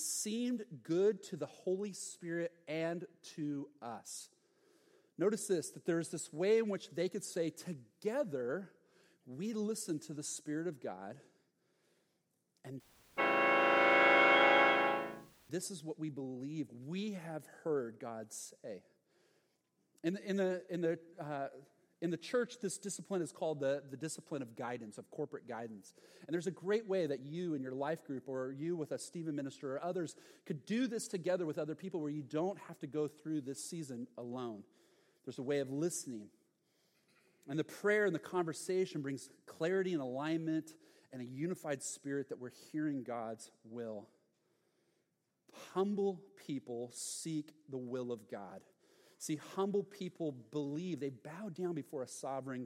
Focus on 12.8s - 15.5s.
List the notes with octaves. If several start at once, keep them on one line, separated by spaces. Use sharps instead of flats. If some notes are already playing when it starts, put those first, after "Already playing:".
C#3 E3 G3 A3 F4 C#5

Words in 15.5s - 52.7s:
this is what we believe. We have heard God say. In the, in the, in the uh, in the church, this discipline is called the, the discipline of guidance, of corporate guidance. And there's a great way that you and your life group, or you with a Stephen minister, or others could do this together with other people where you don't have to go through this season alone. There's a way of listening. And the prayer and the conversation brings clarity and alignment and a unified spirit that we're hearing God's will. Humble people seek the will of God. See, humble people believe, they bow down before a sovereign